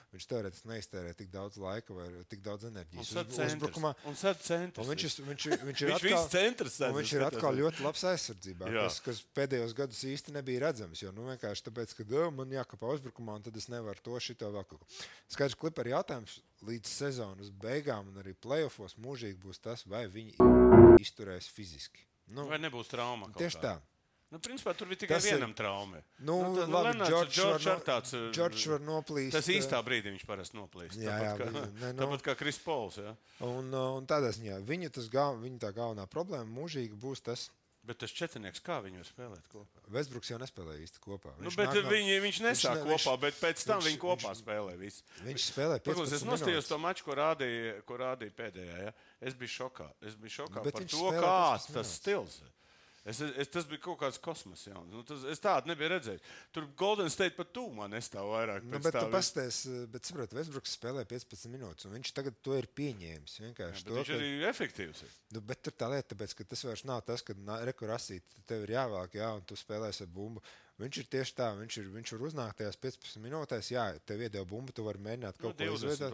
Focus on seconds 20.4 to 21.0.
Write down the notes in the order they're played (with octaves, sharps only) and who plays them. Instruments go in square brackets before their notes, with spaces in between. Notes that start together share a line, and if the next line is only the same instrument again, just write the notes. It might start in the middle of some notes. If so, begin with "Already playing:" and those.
Already playing: [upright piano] B1 B2 F#3 C#6
B1 A#2 F3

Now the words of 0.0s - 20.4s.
Viņš teorētiski neiztērē tik daudz laika vai tik daudz enerģijas uz- uzbrukumā. Un sad centrs. Viņš, ir- viņš, ir- viņš ir Viņš atkal, centrs viņš ir atkal ļoti labs aizsardzībā, Jā. kas, kas pēdējos gados īsti nebija redzams. Jo nu, vienkārši tāpēc, ka "Ā, man jākāpā uzbrukumā, un tad es nevaru to šito vēl kaut ko. Skaidrs, ka ir jautājums līdz sezonas beigām un arī playoffs mūžīgi būs tas, vai viņi